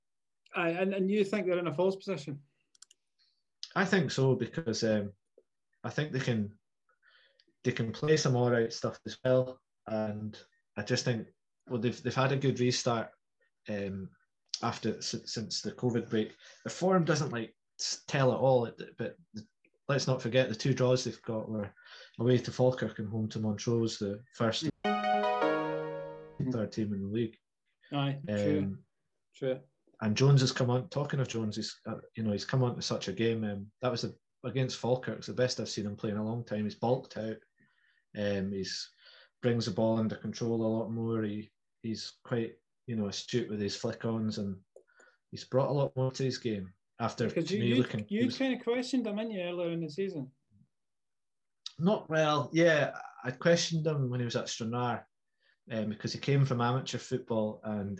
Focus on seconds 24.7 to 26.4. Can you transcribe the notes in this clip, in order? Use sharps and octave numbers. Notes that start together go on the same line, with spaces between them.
G#3 D#5 F#5
D#5 F#5
G#3
B4 D#5
D#3 A#4 C#5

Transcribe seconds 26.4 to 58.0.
and third team in the league. Aye, um, true. true and Jones has come on. Talking of Jones, he's uh, you know he's come on to such a game. Um, that was a, against Falkirk. It's the best I've seen him play in a long time. He's bulked out. Um, he's brings the ball under control a lot more. He he's quite you know astute with his flick-ons, and he's brought a lot more to his game. After because you, you, looking, you was, kind of questioned him in you earlier in the season. Not well, yeah. I questioned him when he was at Stranraer um, because he came from amateur football and.